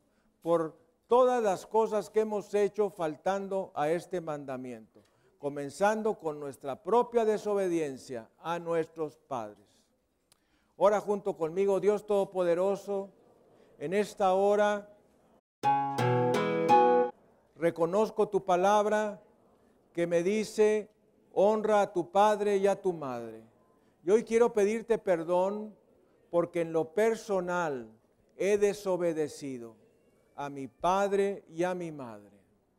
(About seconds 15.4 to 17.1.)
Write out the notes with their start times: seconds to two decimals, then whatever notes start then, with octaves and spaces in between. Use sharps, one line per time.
15.63 C#3 G#5
15.98 B2 E3 C#5
16.34 E3 G#3 B5
16.69 F#3 B3 G#5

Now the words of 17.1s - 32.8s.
reconozco tu palabra que me dice, honra a tu padre y a tu madre y hoy quiero pedirte perdón porque en lo personal he desobedecido a mi padre y a mi madre.